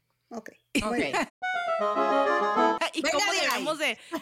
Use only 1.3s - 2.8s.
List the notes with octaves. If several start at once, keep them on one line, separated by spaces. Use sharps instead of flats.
F#5
F5
E5
G#3 D#5
C#4 F4 G#4 E5
C#4 D#5
F4 G#4 D5
G#3 G#4
B3 E4 A4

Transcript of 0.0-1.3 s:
Ok. Ok. Muy bien.